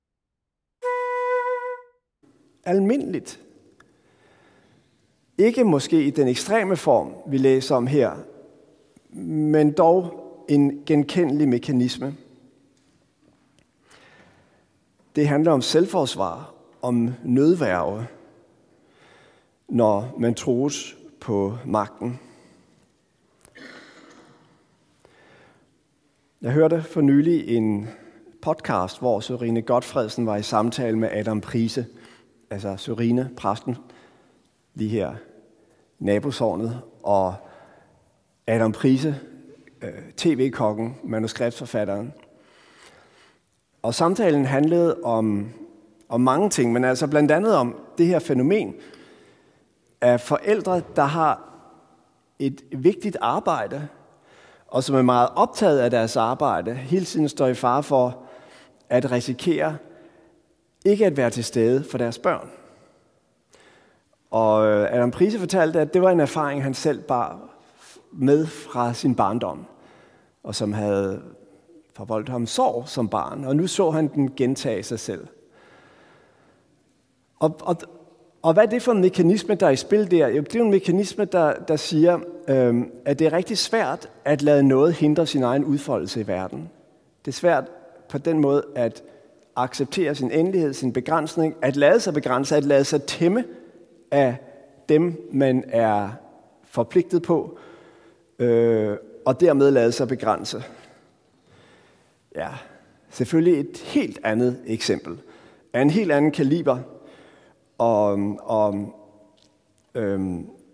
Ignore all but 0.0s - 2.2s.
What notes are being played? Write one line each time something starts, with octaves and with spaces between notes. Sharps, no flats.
B4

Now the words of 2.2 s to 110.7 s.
almindeligt. Ikke måske i den ekstreme form, vi læser om her, men dog en genkendelig mekanisme. Det handler om selvforsvar, om nødværve, når man troes på magten. Jeg hørte for nylig en podcast, hvor Sørine Godfredsen var i samtale med Adam Prise, altså Sørine, præsten, lige her i nabosårnet, og Adam Prise, øh, tv-kokken, manuskriptforfatteren. Og samtalen handlede om, om mange ting, men altså blandt andet om det her fænomen af forældre, der har et vigtigt arbejde, og som er meget optaget af deres arbejde, hele tiden står i fare for at risikere ikke at være til stede for deres børn. Og øh, Adam Prise fortalte, at det var en erfaring, han selv bar med fra sin barndom, og som havde forvoldt ham sorg som barn, og nu så han den gentage sig selv. Og, og, og hvad er det for en mekanisme, der er i spil der? Jo, det er en mekanisme, der, der siger, øhm, at det er rigtig svært at lade noget hindre sin egen udfoldelse i verden. Det er svært på den måde at acceptere sin endelighed, sin begrænsning, at lade sig begrænse, at lade sig tæmme af dem, man er forpligtet på, øh, og dermed lade sig begrænse. Ja, selvfølgelig et helt andet eksempel af en helt anden kaliber, og, og, øhm,